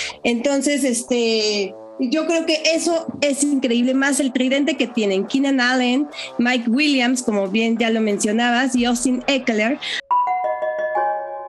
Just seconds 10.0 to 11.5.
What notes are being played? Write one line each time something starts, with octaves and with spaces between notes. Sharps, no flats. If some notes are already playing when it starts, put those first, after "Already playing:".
Already playing: C#5
B5
F#5
D#5
D#5
D#5
F#4 C#5 G#5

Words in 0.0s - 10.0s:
Entonces, este, yo creo que eso es increíble, más el tridente que tienen Keenan Allen, Mike Williams, como bien ya lo mencionabas, y Austin Eckler,